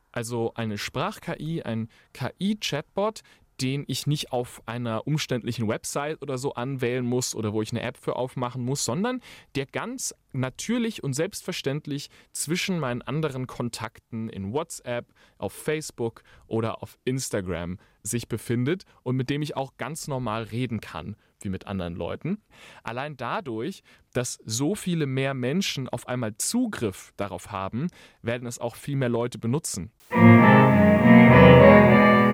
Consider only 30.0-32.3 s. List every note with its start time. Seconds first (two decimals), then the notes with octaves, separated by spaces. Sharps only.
30.12 A2 F3 A#3 B4
30.42 C3 D#3 G#3 A4
30.71 F#2 D#3 G#3
31.01 B2 F#3 A#3
31.30 E2 C3 D#3 F#3 B4
31.59 B2 G#3 C#5
31.89 B2 G#3 D5